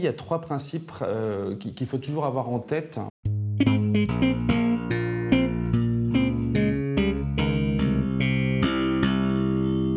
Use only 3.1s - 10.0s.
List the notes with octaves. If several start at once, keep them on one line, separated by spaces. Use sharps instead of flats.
G#2
C#4
G#2 C4
G#3
A#1
C4
A#1 A#3
A#2
A#1 C4
A#2
C#2 C4
C#3 G#3
C#2 G3
C#2 D#3
C2
C3
C2
C2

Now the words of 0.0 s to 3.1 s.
y a trois principes qu'il faut toujours avoir en tête